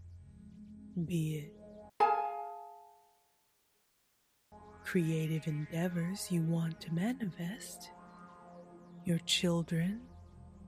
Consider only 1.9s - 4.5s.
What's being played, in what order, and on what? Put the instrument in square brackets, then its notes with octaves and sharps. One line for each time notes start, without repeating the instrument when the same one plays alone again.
[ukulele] G#4 F5 G#5 A5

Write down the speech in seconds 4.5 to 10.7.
creative endeavors you want to manifest, your children,